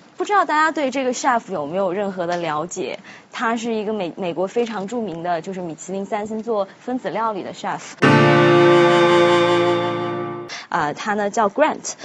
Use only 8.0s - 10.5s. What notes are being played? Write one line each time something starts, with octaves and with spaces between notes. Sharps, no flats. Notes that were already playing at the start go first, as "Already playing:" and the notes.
A#2 D3 F3 A3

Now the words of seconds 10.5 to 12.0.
啊，他呢叫 Grant。